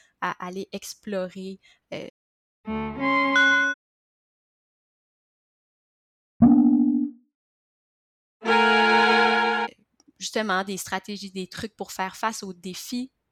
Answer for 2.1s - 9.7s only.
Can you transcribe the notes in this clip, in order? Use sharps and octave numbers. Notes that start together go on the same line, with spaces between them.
D2 A3
C#4 C6
F#6
A#3 B3 C#4 D4
A3 F4 A#4 F#5 G#5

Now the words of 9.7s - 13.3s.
justement des stratégies, des trucs pour faire face aux défis